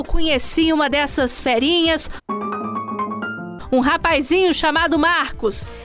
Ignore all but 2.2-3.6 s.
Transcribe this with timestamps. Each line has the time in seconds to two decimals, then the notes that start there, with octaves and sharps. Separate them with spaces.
2.29 G#3 C#6
2.41 D6
2.44 G#3
2.52 D#6
2.60 A2 D6
2.75 A2 C#6
2.88 C#6
2.91 G#3
2.99 C6
3.07 A2 C#6
3.22 A2 F6
3.37 F3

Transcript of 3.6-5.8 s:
um rapazinho chamado Marcos.